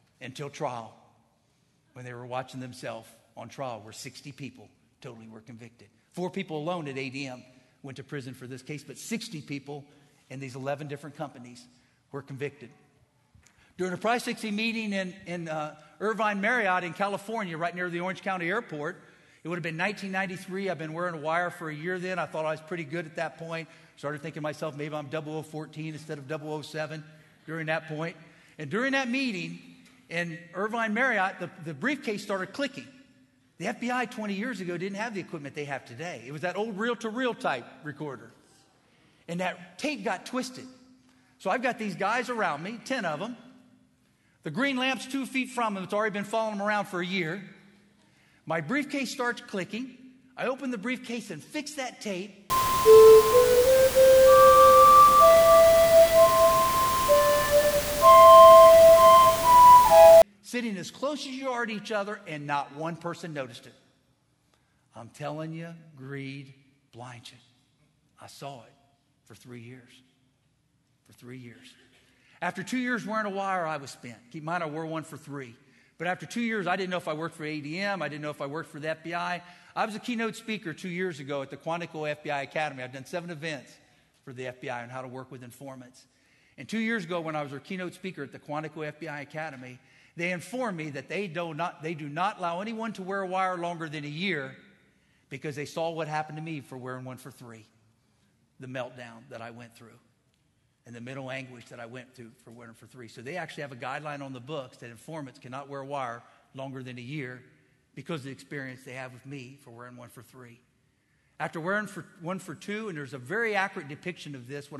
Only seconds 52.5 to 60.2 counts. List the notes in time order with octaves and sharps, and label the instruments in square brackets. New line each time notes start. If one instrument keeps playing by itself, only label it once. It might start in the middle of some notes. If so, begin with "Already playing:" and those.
Already playing: [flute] C6
[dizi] A4
B4
C5
C5
[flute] D6
[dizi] E5
[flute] C6
[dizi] D5
[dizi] E5 [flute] C6
[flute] C6
B5
A5
[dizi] E5 [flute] G#5